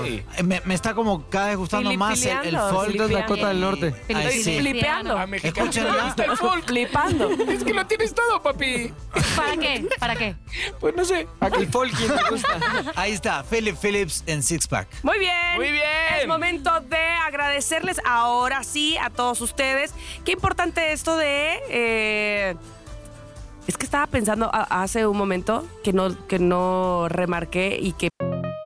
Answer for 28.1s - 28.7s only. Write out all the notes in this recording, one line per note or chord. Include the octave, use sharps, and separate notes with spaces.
F2 C3 F3 C#5
D#5
D#5